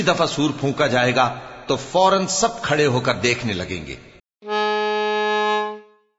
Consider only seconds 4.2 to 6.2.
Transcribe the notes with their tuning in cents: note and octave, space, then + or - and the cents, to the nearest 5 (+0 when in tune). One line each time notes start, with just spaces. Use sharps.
G#3 +30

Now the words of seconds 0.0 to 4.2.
دفعہ سور پھونکا جائے گا تو فوراً سب کھڑے ہو کر دیکھنے لگیں گے۔